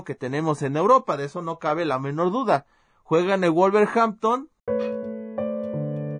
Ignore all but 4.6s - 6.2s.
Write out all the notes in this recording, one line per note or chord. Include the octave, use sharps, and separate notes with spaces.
A3 B4 C#5
A3
A3 C5 D5
D3